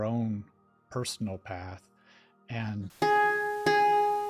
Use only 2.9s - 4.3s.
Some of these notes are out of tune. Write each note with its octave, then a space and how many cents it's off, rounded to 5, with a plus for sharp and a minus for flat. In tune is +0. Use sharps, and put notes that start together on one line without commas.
G#4 +5
G#4 -5